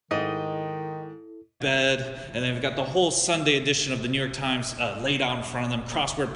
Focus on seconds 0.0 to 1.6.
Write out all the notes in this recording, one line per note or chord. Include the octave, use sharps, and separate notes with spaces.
G#2 D#3 E4 A4 D#5